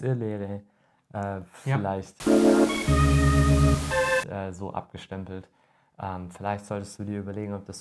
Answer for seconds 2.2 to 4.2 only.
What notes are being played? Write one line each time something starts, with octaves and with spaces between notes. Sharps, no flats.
A3 C#4 D#4 F4
C#6
D2 C#3 D#5
C5 A5